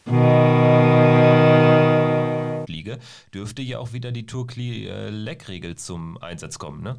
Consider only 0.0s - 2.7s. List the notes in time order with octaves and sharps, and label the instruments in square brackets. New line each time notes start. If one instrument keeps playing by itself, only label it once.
[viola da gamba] B2 D#3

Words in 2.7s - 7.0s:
liege, dürfte ja auch wieder die Turkey-Leg-Regel zum Einsatz kommen, ne?